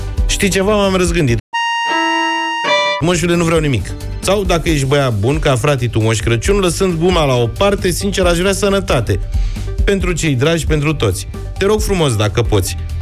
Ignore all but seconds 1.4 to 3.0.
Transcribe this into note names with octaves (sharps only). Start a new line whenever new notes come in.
A#5
E4
D5 B5